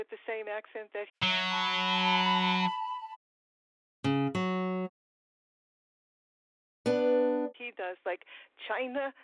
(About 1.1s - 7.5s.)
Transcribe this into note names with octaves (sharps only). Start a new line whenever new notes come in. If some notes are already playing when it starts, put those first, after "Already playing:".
F#3 E5
A5 B5
C#3
F#3
B3 D4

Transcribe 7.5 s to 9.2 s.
he does, like China